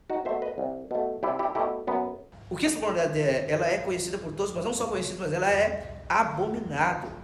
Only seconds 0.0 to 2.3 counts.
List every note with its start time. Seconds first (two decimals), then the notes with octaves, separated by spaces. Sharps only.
0.10 D#4 F#4
0.25 B2 C5 E5
0.29 A3
0.42 B4 D#5
0.58 C2
0.91 B2 A3
1.23 C2 E4 G4
1.39 E4 G4
1.55 B2 A3 E4 G4
1.87 F#2 B3